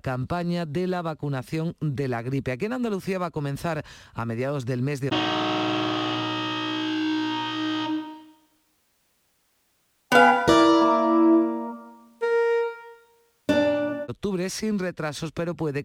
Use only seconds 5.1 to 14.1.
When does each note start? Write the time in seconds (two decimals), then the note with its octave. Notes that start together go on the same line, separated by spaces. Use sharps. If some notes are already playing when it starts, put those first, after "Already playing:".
5.12 D#4 F#4
10.12 B3 B4 F5 G5 G#5
10.48 E4 A#4 D5
10.81 A#3
12.22 A#4
13.49 D#2 A#2 D4 D5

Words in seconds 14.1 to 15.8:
octubre sin retrasos, pero puede